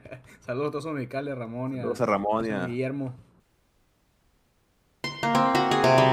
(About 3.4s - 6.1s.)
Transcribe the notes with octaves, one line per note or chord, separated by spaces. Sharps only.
C6
A#3
C4
F#4
G#4
C3
G3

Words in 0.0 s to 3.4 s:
Saludos a todos los mexicanos, Ramón y a, Saludos a Ramón y a Guillermo.